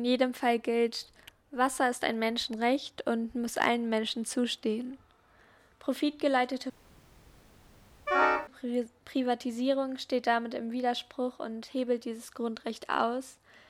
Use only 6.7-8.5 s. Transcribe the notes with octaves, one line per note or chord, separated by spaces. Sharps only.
C#4 D#4 F#4 A4 D5